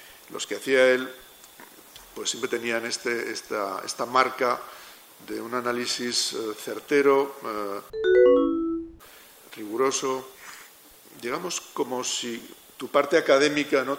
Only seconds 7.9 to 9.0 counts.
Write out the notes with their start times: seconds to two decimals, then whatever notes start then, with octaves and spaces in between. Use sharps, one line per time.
7.93 A4
8.04 F#4
8.15 B4
8.26 C#4
8.36 E4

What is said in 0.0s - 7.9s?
los que hacía él, pues siempre tenían este, esta, esta marca de un análisis certero,